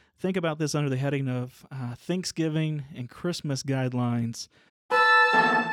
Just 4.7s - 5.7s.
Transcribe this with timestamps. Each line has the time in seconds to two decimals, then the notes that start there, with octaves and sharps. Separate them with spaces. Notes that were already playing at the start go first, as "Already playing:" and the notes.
4.92 B4 A5 E6
5.33 E2 A#3 A4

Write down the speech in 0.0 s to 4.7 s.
think about this under the heading of uh, Thanksgiving and Christmas guidelines